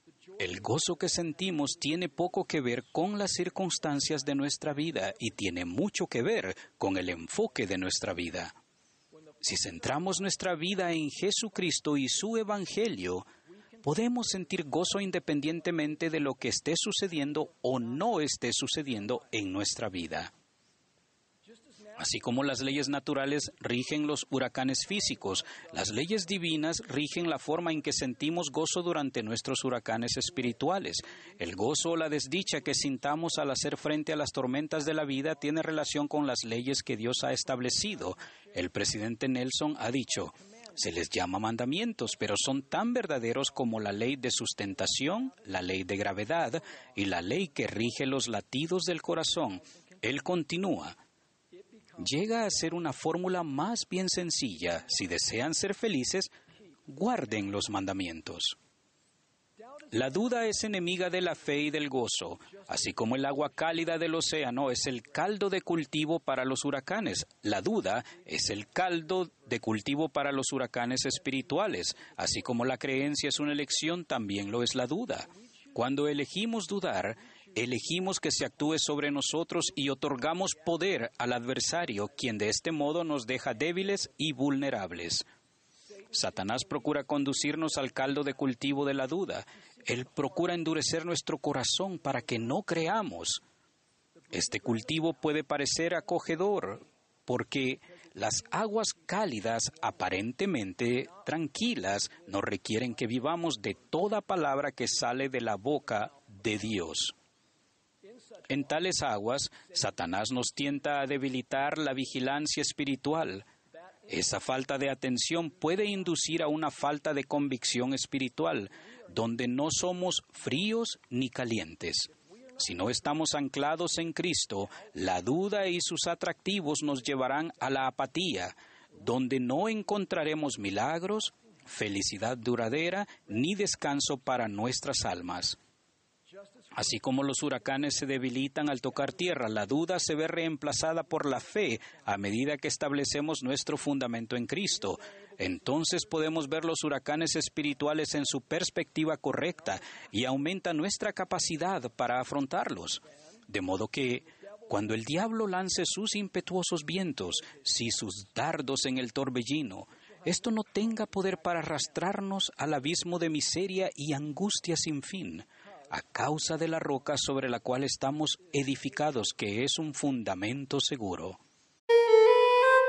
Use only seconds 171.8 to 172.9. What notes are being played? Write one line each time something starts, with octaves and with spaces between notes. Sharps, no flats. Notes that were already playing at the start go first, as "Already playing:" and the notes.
A#4
A4
B4
C5